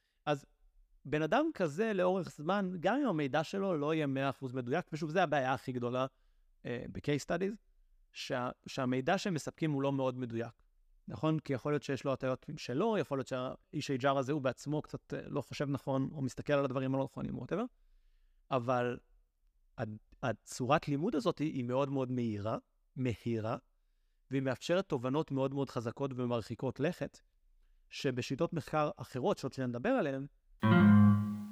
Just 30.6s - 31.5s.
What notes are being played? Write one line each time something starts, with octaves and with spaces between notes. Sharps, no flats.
A2
F3
G#2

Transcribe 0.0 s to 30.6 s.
אז בן אדם כזה לאורך זמן, גם אם המידע שלו לא יהיה 100% מדויק, ושוב, זו הבעיה הכי גדולה אה, ב-case studies, שה, שהמידע שהם מספקים הוא לא מאוד מדויק. נכון? כי יכול להיות שיש לו הטיות שלו, יכול להיות שהאיש HR הזה הוא בעצמו קצת אה, לא חושב נכון, או מסתכל על הדברים הלא נכונים, whatever, אבל הצורת לימוד הזאת היא מאוד מאוד מהירה, מהירה, והיא מאפשרת תובנות מאוד מאוד חזקות ומרחיקות לכת, שבשיטות מחקר אחרות, שעוד שניה נדבר עליהן,